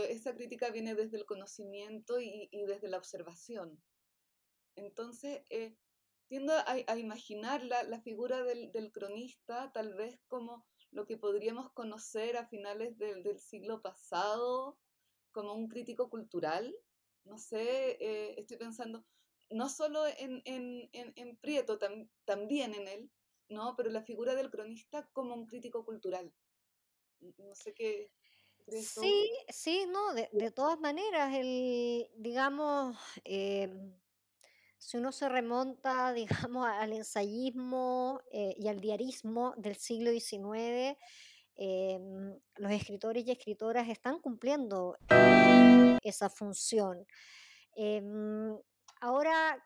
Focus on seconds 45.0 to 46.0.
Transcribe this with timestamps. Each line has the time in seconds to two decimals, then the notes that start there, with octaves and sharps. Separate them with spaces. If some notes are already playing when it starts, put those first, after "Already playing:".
45.11 G1 B2 G4 D#5 E5 G6
45.41 B3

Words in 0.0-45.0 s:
esa crítica viene desde el conocimiento y, y desde la observación. Entonces, eh, tiendo a, imaginar la, figura del, cronista tal vez como lo que podríamos conocer a finales del, siglo pasado, como un crítico cultural. No sé, eh, estoy pensando no solo en, Prieto, también en él, ¿no? pero la figura del cronista como un crítico cultural. No sé qué. Sí, sí, no, de, todas maneras, el, digamos, eh, si uno se remonta, digamos, al ensayismo eh, y al diarismo del siglo XIX, em, los escritores y escritoras están cumpliendo